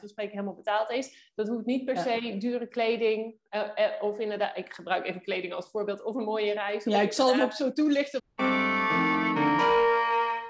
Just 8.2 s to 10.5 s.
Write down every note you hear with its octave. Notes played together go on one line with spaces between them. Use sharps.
G2 G#3 A3 C4 D6
F2 A2 D#3
D3 A#3
A#4 D5 G#5 B5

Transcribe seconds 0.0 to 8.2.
van spreken helemaal betaald is. Dat hoeft niet per se dure kleding, uh, uh, of inderdaad, ik gebruik even kleding als voorbeeld, of een mooie reis. Ja, ik zal hem ook zo toelichten